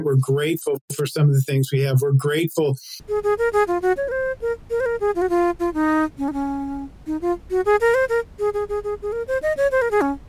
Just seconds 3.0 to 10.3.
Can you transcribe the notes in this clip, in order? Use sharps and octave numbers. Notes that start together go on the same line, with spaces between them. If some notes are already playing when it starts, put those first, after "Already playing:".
G#4
G#4
A#4
G#4
F4
F#4
C#5
A#4
C5
A#4
A#4
C5
A#4
G#4
F4
F#4
F4
F4
D#4
C#4
D#4
C#4
D#4
F4
F#4
G#4
A#4
C5
A#4
G#4
G#4
G#4
G#4
G#4
A#4
C5
D#5
C#5
C5
A#4
G#4
C#4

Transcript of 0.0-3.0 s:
We're grateful for some of the things we have. We're grateful.